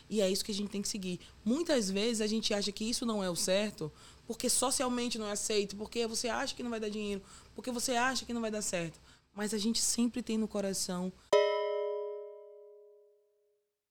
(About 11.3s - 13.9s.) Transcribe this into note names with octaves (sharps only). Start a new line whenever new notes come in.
G#4 D5 D#5 B5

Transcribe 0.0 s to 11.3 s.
E é isso que a gente tem que seguir. Muitas vezes a gente acha que isso não é o certo porque socialmente não é aceito, porque você acha que não vai dar dinheiro, porque você acha que não vai dar certo. Mas a gente sempre tem no coração